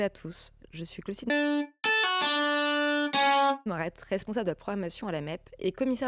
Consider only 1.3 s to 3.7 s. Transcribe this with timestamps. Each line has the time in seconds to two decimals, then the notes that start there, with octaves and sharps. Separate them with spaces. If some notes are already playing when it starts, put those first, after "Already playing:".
Already playing: D4
1.86 A4
2.04 F#4
2.22 D4
3.14 C#4